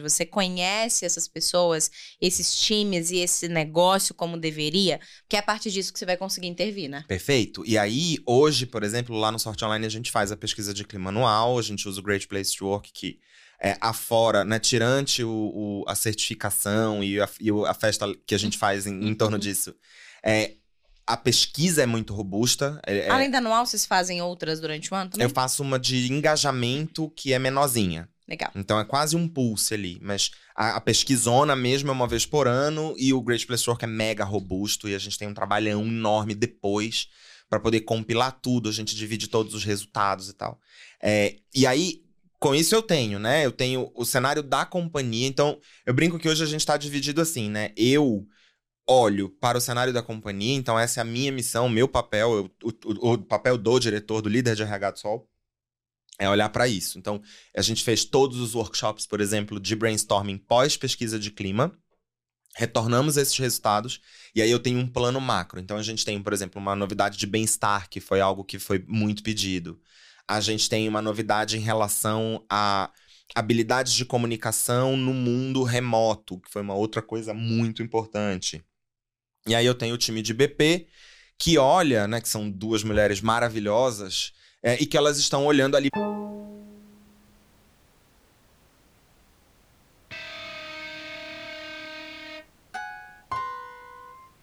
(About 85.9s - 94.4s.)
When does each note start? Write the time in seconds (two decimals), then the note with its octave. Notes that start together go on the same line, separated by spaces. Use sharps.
85.93 G#3 A5
90.12 D#4 E5
92.74 F#5 G#5
93.32 B4 A#5 C6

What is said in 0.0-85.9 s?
Você conhece essas pessoas, esses times e esse negócio como deveria? Que é a partir disso que você vai conseguir intervir, né? Perfeito. E aí, hoje, por exemplo, lá no Sorte Online, a gente faz a pesquisa de clima anual, a gente usa o Great Place to Work, que é, afora, né, tirante o, o, a certificação e a, e a, festa que a gente faz em, em torno disso, é, a pesquisa é muito robusta. É, é Além da anual, vocês fazem outras durante o ano também? Eu faço uma de engajamento que é menorzinha. Legal. Então é quase um pulse ali. Mas a, a pesquisona mesmo é uma vez por ano e o Great Place Work é mega robusto e a gente tem um trabalhão enorme depois para poder compilar tudo. A gente divide todos os resultados e tal. É, e aí, com isso eu tenho, né? Eu tenho o cenário da companhia. Então, eu brinco que hoje a gente está dividido assim, né? Eu olho para o cenário da companhia, então essa é a minha missão, meu papel, eu, o, o, papel do diretor, do líder de RH do Sol, é olhar para isso. Então, a gente fez todos os workshops, por exemplo, de brainstorming pós-pesquisa de clima, retornamos esses resultados, e aí eu tenho um plano macro. Então, a gente tem, por exemplo, uma novidade de bem-estar, que foi algo que foi muito pedido a gente tem uma novidade em relação a habilidades de comunicação no mundo remoto, que foi uma outra coisa muito importante. E aí eu tenho o time de BP, que olha, né, que são duas mulheres maravilhosas, é, e que elas estão olhando ali